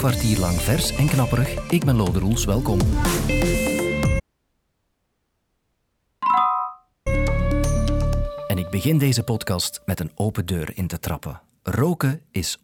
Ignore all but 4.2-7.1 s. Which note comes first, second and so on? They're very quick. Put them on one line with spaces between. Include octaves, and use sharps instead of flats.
C6 B5 E6 F#5 D#6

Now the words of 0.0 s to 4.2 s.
kwartier lang vers en knapperig. Ik ben Lode Roels, welkom.